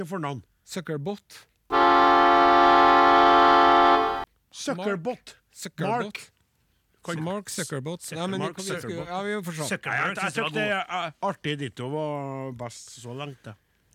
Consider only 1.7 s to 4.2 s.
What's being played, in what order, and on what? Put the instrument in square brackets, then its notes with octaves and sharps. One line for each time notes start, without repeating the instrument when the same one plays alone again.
[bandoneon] C#4 F4 G4 A4